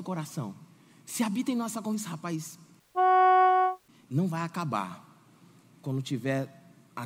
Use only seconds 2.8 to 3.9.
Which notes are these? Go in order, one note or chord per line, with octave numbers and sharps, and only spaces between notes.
F#4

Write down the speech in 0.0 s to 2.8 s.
coração, se habita em nossa consciência, rapaz,